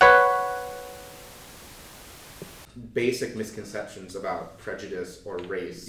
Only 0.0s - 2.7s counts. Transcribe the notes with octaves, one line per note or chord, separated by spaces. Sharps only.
B4 C#5 F#5